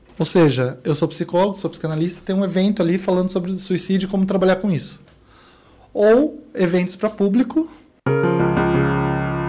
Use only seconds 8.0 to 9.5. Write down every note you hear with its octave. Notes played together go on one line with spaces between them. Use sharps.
C#3 A#4
F3
C#2
C#2
C#3